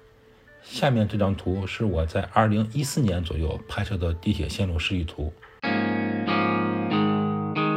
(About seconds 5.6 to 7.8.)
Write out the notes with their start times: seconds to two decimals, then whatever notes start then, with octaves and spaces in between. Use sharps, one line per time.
5.64 G#2 F3 A#3 C#4
6.27 G#2 F3 A#3 C#4
6.91 G#2 D#3 G#3
7.56 D#3 G#3